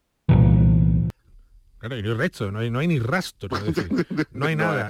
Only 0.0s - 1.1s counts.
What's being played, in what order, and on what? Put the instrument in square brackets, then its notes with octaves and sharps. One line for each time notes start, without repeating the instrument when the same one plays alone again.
[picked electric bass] C2 A#2 E3